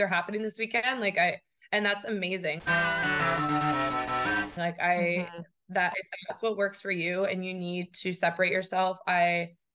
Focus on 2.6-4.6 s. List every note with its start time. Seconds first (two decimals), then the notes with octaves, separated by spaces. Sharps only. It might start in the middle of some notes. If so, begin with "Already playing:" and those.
2.67 E3 G3 G6
2.84 F#6
2.98 G6
3.02 D3 F#3 F#6
3.19 C3 E3 E6
3.37 D3 E6
3.49 D3
3.61 D3
3.72 C3
3.90 B2
4.07 B2 E6
4.25 G2 G6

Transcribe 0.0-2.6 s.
they're happening this weekend. Like I and that's amazing.